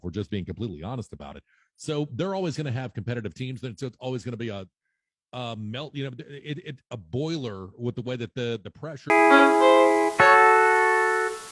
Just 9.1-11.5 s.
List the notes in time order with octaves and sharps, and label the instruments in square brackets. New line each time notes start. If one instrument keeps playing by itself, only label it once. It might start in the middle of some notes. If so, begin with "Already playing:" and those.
Already playing: [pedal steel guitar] E4 G#4
[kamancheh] C#4
C5
[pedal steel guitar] F#4 A4 [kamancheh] C#5